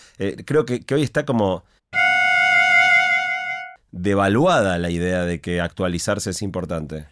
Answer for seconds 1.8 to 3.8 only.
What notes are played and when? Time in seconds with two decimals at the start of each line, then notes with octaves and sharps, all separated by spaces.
1.95 F5 F#5